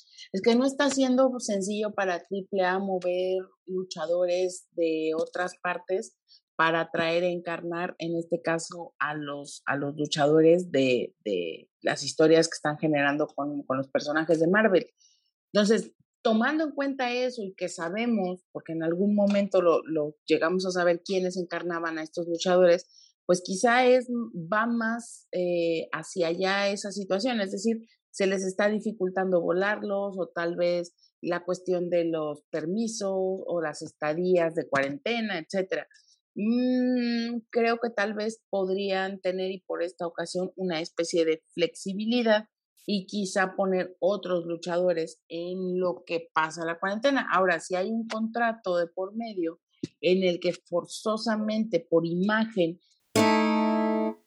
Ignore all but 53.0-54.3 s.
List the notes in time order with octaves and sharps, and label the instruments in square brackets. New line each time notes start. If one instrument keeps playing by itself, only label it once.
[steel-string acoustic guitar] A3 D#4 E4